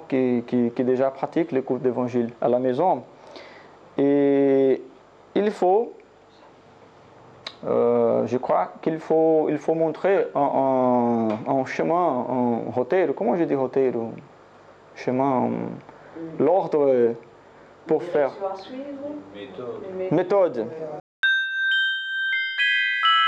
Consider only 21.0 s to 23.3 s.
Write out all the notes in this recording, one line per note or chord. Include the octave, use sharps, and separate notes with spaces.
G6
G7
C7
G#6 B6 D#7 G7
E6 F#7